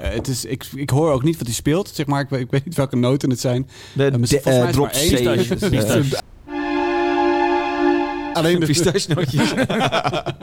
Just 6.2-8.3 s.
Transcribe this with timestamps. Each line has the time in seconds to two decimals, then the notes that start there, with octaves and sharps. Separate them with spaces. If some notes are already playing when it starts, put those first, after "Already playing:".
6.45 D4 F4 G#5 A5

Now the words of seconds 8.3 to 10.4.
Alleen de Pistachenootjes.